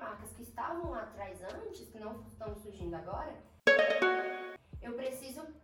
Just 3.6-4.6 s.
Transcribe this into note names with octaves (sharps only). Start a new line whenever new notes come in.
C#5
D#5
D#5
F#4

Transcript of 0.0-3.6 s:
marcas que estavam lá atrás antes, que não estão surgindo agora,